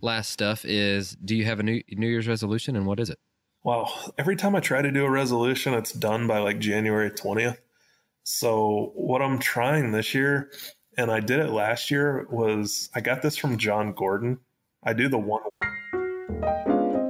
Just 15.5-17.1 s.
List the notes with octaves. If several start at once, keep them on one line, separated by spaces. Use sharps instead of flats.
F6 A#6 C7
F#4
D#1
D#5 G5
G#3 B3 C#4 D4 F4 F5
C4 D#5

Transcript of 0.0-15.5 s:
last stuff is do you have a new New Year's resolution and what is it? Wow. Every time I try to do a resolution, it's done by like January 20th. So what I'm trying this year and I did it last year was I got this from Jon Gordon. I do the one